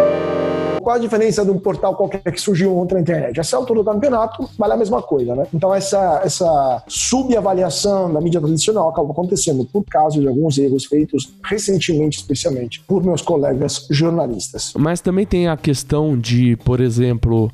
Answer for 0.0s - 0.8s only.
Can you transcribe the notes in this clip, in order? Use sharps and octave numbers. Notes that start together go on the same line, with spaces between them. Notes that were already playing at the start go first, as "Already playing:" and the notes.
Already playing: F2 C3 D#3 D5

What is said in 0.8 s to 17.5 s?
qual a diferença de um portal qualquer que surgiu ontem na internet? Essa altura do campeonato vale a mesma coisa, né? Então essa, essa subavaliação da mídia tradicional acaba acontecendo por causa de alguns erros feitos recentemente, especialmente, por meus colegas jornalistas. Mas também tem a questão de, por exemplo,